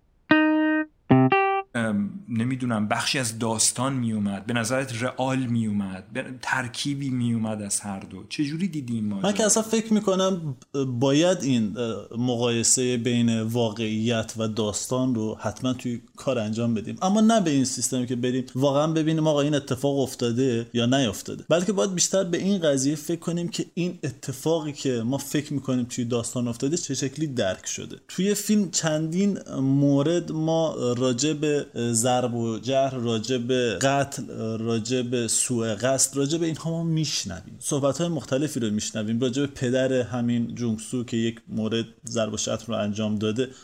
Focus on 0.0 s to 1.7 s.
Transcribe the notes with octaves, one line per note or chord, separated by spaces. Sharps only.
D#4
C3
G4